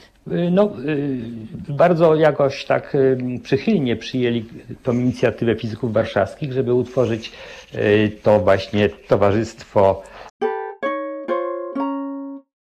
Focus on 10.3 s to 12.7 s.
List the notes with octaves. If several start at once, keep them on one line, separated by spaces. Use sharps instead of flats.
G4 A4 B4
D#4 C#5
F4 C5 C#5
C#4 A#5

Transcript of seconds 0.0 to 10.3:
y, no, y, bardzo jakoś tak przychylnie przyjęli tą inicjatywę fizyków warszawskich, żeby utworzyć to właśnie towarzystwo